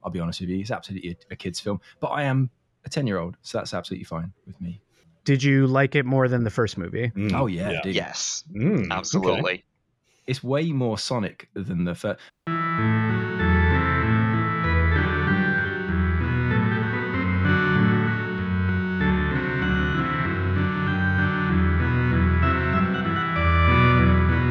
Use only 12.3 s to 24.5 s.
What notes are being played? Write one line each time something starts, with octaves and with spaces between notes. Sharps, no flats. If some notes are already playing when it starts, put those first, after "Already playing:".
E3
A2
F#3
E2 A4
C3 E3
A2
E3
E2 B4
A4
D3 F#3 G4
G2 G4
F#3
E2
B2 F#3
A2 A4
G4
F#3
B3
F#2 C4
D3 F#3 F#4
A2
F#3
F#2
F#3
D2 A4
C3 F#3
D2 F#5
C3 E3
F#2
D3 F#3
F#2 G5
D3 F#3
E2
B2 F#3
E2
C3 F#3 E5
G2 E5
F#5
E3
F#5
E2 D5
B2 F#3
E2
B2 F#3